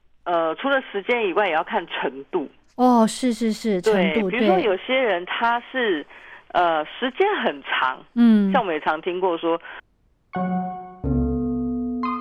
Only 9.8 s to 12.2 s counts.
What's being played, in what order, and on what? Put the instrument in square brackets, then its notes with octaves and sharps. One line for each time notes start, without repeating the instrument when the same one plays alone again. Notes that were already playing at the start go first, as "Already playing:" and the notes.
[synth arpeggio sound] F#3 F#5 C#6
[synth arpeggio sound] C#2 [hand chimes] B3 A4
[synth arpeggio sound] C6 D#6